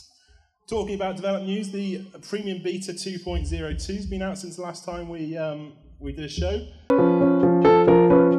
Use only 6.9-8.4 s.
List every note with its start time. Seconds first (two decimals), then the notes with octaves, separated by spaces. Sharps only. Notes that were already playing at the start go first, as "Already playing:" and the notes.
Already playing: C#4 B4
6.98 F3
7.21 C#4
7.43 F3
7.65 F3 A4
7.87 F3 A#4
8.10 C#4 B4